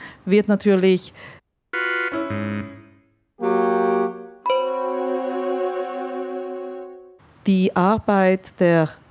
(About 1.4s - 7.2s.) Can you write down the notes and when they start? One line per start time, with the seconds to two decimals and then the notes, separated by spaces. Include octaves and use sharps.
1.73 F4 F#4 B4
2.12 C#4 E4
2.30 G#2
3.41 F#3 A#3 G4
4.46 C4 F#4 C5 C#5 B5